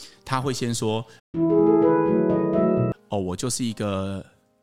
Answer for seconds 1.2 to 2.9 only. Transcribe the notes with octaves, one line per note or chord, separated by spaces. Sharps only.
E3 E4
G#4
A3
A4
D#3 B4
F#3 A3
D#3 D#5
F#3 A3 E5
B2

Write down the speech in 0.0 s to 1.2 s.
他会先说